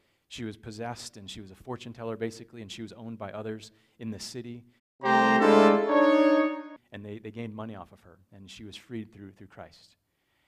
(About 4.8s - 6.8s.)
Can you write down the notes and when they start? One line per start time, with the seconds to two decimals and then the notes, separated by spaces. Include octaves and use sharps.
5.02 C2 C3 A3 G4 C5 A#5
5.39 G#3 A3 D4 E4 F4 A4
5.88 D4 D#4 C#5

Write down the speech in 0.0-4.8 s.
She was possessed and she was a fortune teller basically, and she was owned by others in the city,